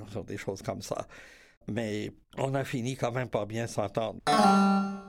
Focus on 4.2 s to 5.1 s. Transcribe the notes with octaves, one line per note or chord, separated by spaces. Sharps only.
D3
A3
G#3
G3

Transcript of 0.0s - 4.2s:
des choses comme ça. Mais on a fini quand même par bien s'entendre.